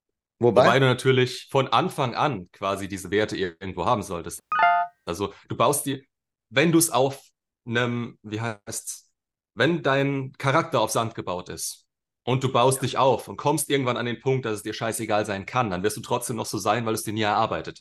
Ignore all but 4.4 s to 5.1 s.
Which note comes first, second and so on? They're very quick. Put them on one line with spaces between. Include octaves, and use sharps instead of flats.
D#6 F#6 A5 F5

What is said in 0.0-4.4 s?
Wobei, Wobei du natürlich von Anfang an quasi diese Werte irgendwo haben solltest.